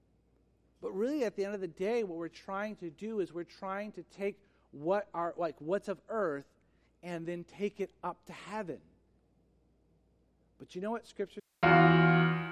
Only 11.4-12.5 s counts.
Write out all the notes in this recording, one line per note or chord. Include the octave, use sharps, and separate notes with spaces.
E2 F4 F#4 F5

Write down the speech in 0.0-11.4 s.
But really, at the end of the day, what we're trying to do is we're trying to take what are like what's of earth and then take it up to heaven. But you know what scripture